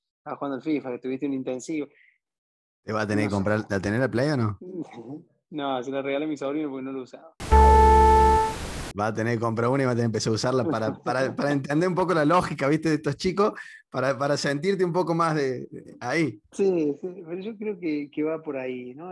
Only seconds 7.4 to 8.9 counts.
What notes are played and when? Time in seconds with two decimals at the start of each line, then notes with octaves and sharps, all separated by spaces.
7.52 C#2 A4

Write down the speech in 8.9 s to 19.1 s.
Va a tener que comprar una y va a tener que empezar a usarla para, para, para entender un poco la lógica, ¿viste? De estos chicos, para, para sentirte un poco más de, ahí. Sí, sí, pero yo creo que, que, va por ahí, ¿no?